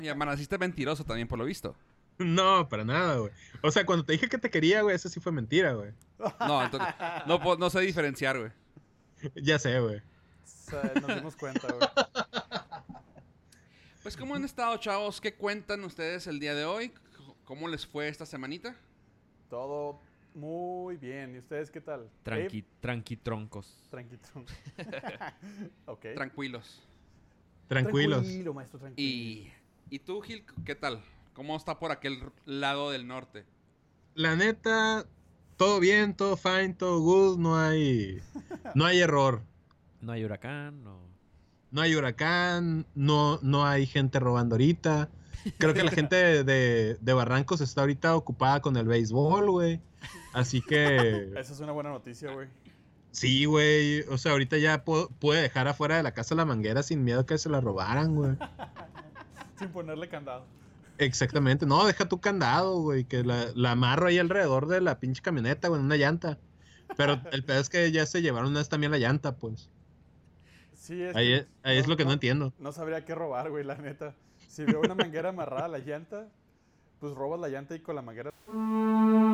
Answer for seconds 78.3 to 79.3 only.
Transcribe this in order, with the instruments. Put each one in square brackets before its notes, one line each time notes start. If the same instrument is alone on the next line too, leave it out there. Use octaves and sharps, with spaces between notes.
[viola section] A3